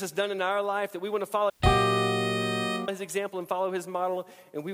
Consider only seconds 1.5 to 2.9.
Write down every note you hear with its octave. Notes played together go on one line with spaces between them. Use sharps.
A#2 F#3 A#3 D#4 G4 D#5 F#5